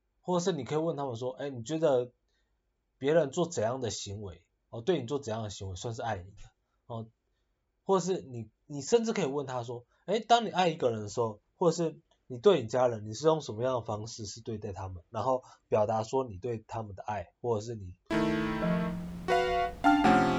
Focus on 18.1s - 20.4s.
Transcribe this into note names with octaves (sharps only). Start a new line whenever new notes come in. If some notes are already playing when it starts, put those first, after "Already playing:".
D#3 A3 E4
F3
F#4 B4 F5
C#4 D4 F5 G5 A5 F6
C3 F3 A3 C#4 F#5